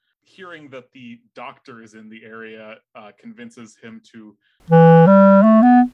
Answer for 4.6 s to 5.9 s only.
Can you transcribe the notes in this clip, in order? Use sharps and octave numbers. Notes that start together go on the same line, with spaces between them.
E3
G3
A3
B3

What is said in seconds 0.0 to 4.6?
hearing that the doctor is in the area uh, convinces him to